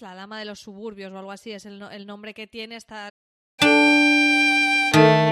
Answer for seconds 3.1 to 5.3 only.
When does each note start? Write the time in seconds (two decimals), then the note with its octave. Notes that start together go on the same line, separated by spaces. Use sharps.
3.62 D4 G5
4.93 D#3 A3